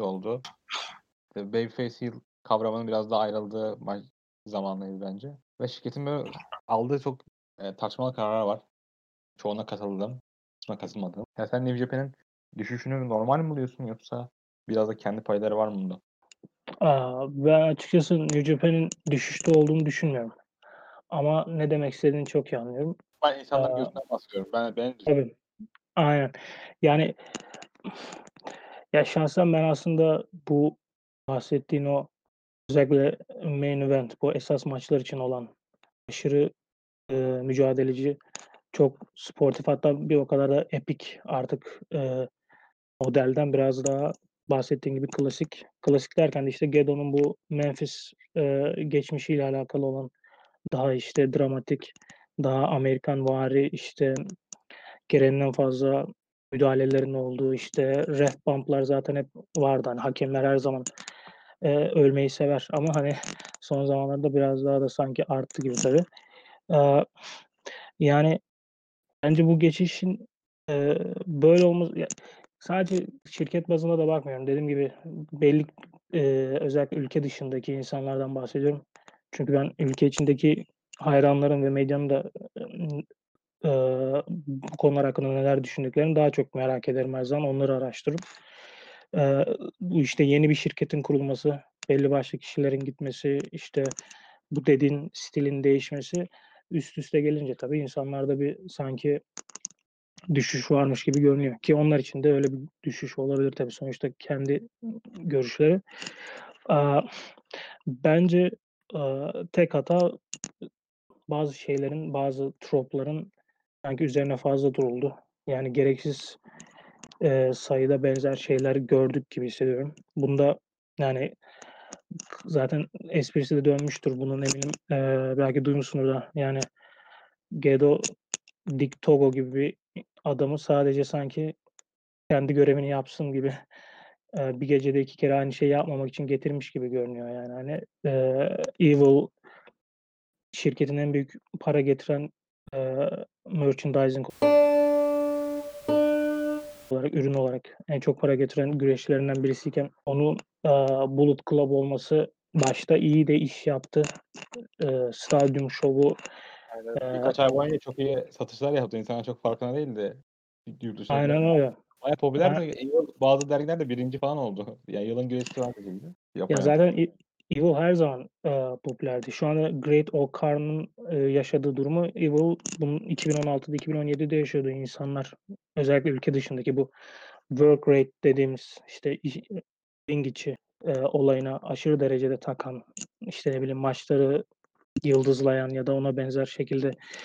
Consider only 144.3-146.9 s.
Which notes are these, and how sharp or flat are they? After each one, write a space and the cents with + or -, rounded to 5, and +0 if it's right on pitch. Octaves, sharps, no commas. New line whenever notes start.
D4 -15
D4 +25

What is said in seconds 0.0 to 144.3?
da olduğu. İşte Babyface heel kavramının biraz daha ayrıldığı maç zamanlıydı bence. Ve şirketin böyle aldığı çok e, tartışmalı kararlar var. Çoğuna katıldım. Çoğuna katılmadım. Ya sen New Japan'ın düşüşünü normal mi buluyorsun yoksa biraz da kendi payları var mı bunda? Aa, ben açıkçası New Japan'in düşüşte olduğunu düşünmüyorum. Ama ne demek istediğini çok iyi anlıyorum. Ben insanların Aa. gözünden bahsediyorum. Ben, ben Tabii. Aynen. Yani ya şahsen ben aslında bu bahsettiğin o özellikle main event bu esas maçlar için olan aşırı e, mücadeleci çok sportif hatta bir o kadar da epik artık e, modelden biraz daha bahsettiğim gibi klasik klasik derken de işte Gedo'nun bu Memphis e, geçmişiyle alakalı olan daha işte dramatik daha Amerikan vari işte gereğinden fazla müdahalelerin olduğu işte ref bumplar zaten hep vardı. Hani hakemler her zaman e, ölmeyi sever ama hani son zamanlarda biraz daha da sanki arttı gibi tabii. Eee, yani bence bu geçişin, eee, böyle olması ya sadece şirket bazında da bakmıyorum. Dediğim gibi belli, eee, özellikle ülke dışındaki insanlardan bahsediyorum. Çünkü ben ülke içindeki hayranların ve medyanın da, eee, bu konular hakkında neler düşündüklerini daha çok merak ederim her zaman. Onları araştırırım. Eee, bu işte yeni bir şirketin kurulması, belli başlı kişilerin gitmesi, işte bu dediğin stilin değişmesi üst üste gelince tabii insanlarda bir sanki düşüş varmış gibi görünüyor ki onlar için de öyle bir düşüş olabilir tabii sonuçta kendi görüşleri. Bence, tek hata bazı şeylerin, bazı tropların sanki üzerine fazla duruldu. Yani gereksiz, eee, sayıda benzer şeyler gördük gibi hissediyorum. Bunda yani zaten esprisi de dönmüştür bunun eminim. Eee, belki duymuşsundur da yani Gedo Dick Togo gibi bir adamı sadece sanki kendi görevini yapsın gibi, bir gecede 2 kere aynı şeyi yapmamak için getirmiş gibi görünüyor yani hani. Eee, Evil şirketin en büyük para getiren, eee, merchandising